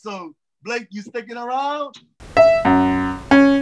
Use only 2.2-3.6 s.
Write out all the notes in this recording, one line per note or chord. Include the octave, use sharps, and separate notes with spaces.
E5
F#2
C#4